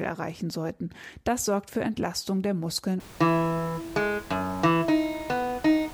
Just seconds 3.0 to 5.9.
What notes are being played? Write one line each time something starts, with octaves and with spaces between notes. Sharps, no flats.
E3
G#3
F#2
E3
D#4
B3
D#4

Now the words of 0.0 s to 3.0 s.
erreichen sollten. Das sorgt für Entlastung der Muskeln